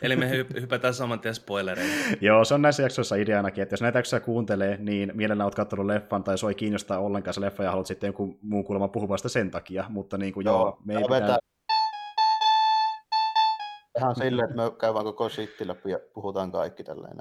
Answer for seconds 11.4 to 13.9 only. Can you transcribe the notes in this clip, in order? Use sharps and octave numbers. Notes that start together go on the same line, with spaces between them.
A5
G#5
A5
A5
A5
A5
G#5